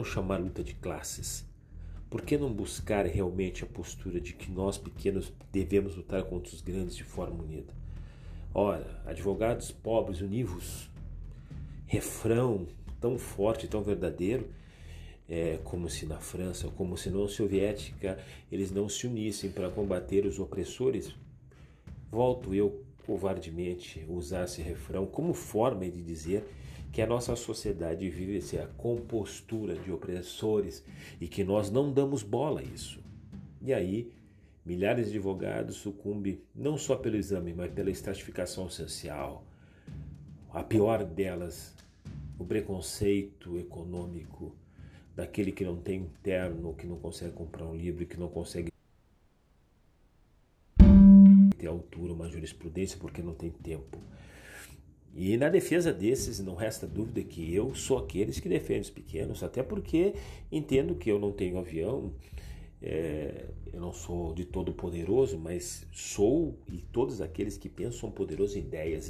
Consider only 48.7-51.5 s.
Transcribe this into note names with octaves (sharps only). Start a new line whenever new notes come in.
G3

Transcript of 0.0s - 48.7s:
chamar luta de classes? Por que não buscar realmente a postura de que nós pequenos devemos lutar contra os grandes de forma unida? Ora, advogados pobres univos, refrão tão forte, tão verdadeiro, é, como se na França, como se na União Soviética, eles não se unissem para combater os opressores, volto eu covardemente usar esse refrão como forma de dizer que a nossa sociedade vive essa compostura de opressores e que nós não damos bola a isso. E aí, milhares de advogados sucumbem não só pelo exame, mas pela estratificação social. A pior delas, o preconceito econômico, daquele que não tem terno, que não consegue comprar um livro, que não consegue